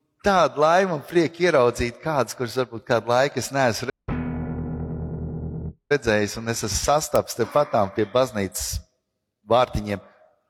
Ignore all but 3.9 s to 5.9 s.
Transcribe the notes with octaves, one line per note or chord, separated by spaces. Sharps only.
E1 D#2 B3